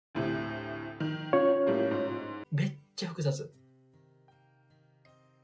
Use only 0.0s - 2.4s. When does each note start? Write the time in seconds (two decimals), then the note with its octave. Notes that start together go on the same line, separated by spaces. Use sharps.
0.15 D2 A2 C3
1.00 D#3
1.33 C#4 F4 C#5
1.66 A2 G3 A#3
1.91 G#2